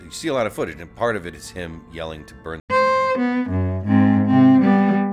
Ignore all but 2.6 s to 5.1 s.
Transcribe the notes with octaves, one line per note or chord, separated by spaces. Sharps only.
C5
B3
F#2
G#2 C4
C3 C4
G3 B3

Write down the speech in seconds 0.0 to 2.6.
You see a lot of footage, and part of it is him yelling to burn